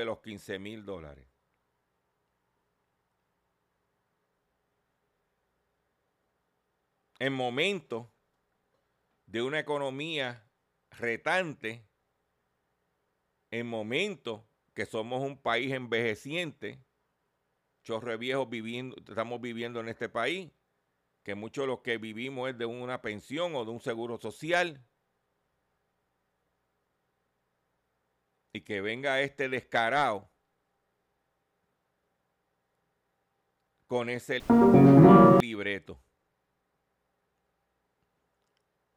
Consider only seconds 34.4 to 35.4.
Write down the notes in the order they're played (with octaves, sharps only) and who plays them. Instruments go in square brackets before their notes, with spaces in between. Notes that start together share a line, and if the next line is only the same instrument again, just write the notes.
[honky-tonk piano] A#3
G3
[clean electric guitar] C#3 [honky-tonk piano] F#3
[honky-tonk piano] E3
[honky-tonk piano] F#3 [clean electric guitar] G3 A#3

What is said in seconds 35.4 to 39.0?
libreto.